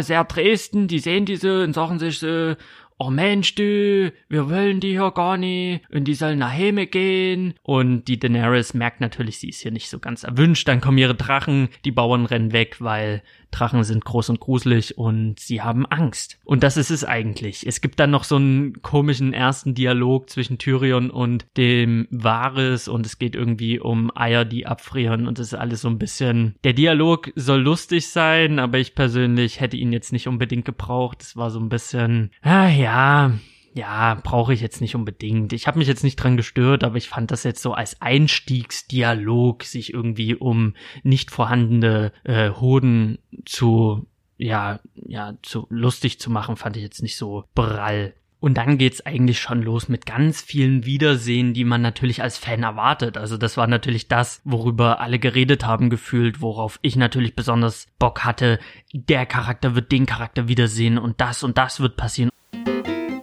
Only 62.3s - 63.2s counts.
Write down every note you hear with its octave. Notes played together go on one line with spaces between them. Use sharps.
A#3
A3 B3 G4 A#4 C5
E4 F4 A#4 F5
C4 C5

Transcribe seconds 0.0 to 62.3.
sehr Dresden, die sehen diese und sagen sich, äh, oh Mensch, du, wir wollen die hier gar nicht und die sollen nach Heme gehen. Und die Daenerys merkt natürlich, sie ist hier nicht so ganz erwünscht. Dann kommen ihre Drachen, die Bauern rennen weg, weil Drachen sind groß und gruselig und sie haben Angst. Und das ist es eigentlich. Es gibt dann noch so einen komischen ersten Dialog zwischen Tyrion und dem Varys und es geht irgendwie um Eier, die abfrieren und es ist alles so ein bisschen. Der Dialog soll lustig sein, aber ich persönlich hätte ihn jetzt nicht unbedingt gebraucht. Es war so ein bisschen, ah ja, ja, brauche ich jetzt nicht unbedingt. Ich habe mich jetzt nicht dran gestört, aber ich fand das jetzt so als Einstiegsdialog, sich irgendwie um nicht vorhandene äh, Hoden zu ja, ja, zu lustig zu machen, fand ich jetzt nicht so prall. Und dann geht's eigentlich schon los mit ganz vielen Wiedersehen, die man natürlich als Fan erwartet. Also das war natürlich das, worüber alle geredet haben gefühlt, worauf ich natürlich besonders Bock hatte. Der Charakter wird den Charakter wiedersehen und das und das wird passieren.